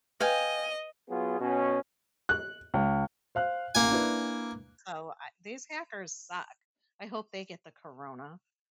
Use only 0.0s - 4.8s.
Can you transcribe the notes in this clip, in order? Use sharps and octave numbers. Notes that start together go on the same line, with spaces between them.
B4 D#5 F5 G5 G#5
F#3 B3 F4 G#4
B2 C#4
F#6
C#2
C5 F5 F#6
A1 A#3 F5 G#5
D4 E4 B4